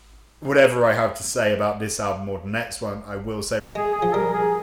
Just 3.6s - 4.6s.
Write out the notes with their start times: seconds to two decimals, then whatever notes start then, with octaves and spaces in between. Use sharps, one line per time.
3.75 G#3 G#4
3.94 G#4
4.02 F3
4.14 G3 A#4
4.34 G#4